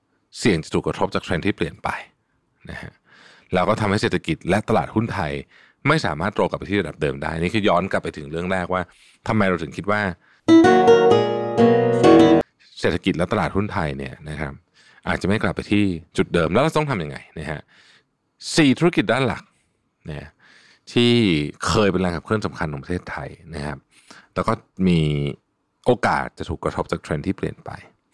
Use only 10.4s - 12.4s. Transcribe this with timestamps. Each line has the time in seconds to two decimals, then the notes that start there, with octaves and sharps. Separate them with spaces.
10.48 E4
10.64 D#2 D#3 F#3 A#3 F#4
10.87 A#4
11.10 A#2 G#3 G#4
11.58 B2 F#3 A#3
12.03 E2 D#3 G#3 F#4
12.19 E4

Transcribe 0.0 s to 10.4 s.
เสี่ยงจะถูกกระทบจากเทรนด์ที่เปลี่ยนไปนะฮะแล้วก็ทำให้เศรษฐกิจและตลาดหุ้นไทยไม่สามารถโตกลับไปที่ระดับเดิมได้ นี่คือย้อนกลับไปถึงเรื่องแรกว่าทำไมเราถึงคิดว่า